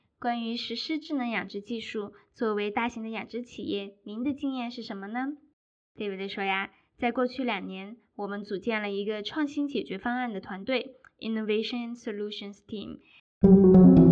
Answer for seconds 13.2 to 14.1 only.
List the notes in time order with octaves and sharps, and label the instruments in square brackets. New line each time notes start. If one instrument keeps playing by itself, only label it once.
[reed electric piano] F#3 [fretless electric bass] G3
[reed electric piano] F#4
[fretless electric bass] F#3
[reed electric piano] C4
[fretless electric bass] E3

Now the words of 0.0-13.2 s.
关于实施智能养殖技术，作为大型的养殖企业，您的经验是什么呢？David 说呀，在过去两年，我们组建了一个创新解决方案的团队 （Innovation Solutions Team）。